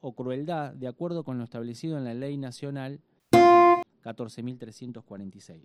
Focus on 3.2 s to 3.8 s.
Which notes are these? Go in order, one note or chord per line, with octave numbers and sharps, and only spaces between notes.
F4